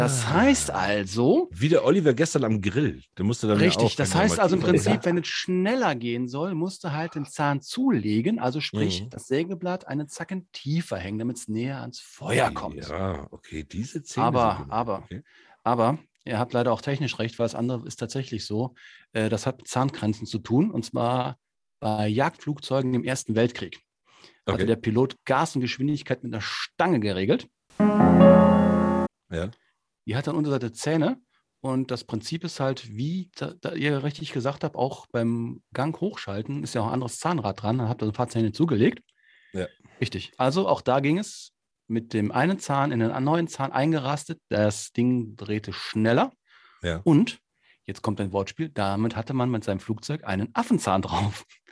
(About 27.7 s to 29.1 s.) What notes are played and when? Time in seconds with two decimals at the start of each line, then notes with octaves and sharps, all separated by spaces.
27.80 G#3
28.00 F2
28.20 G#3 C#5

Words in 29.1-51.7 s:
Ja. Die hat dann Unterseite Zähne und das Prinzip ist halt, wie da, da ihr richtig gesagt habt, auch beim Gang hochschalten ist ja auch ein anderes Zahnrad dran. Dann habt ihr ein paar Zähne zugelegt. Ja. Richtig. Also auch da ging es mit dem einen Zahn in den neuen Zahn eingerastet. Das Ding drehte schneller. Ja. Und jetzt kommt ein Wortspiel. Damit hatte man mit seinem Flugzeug einen Affenzahn drauf.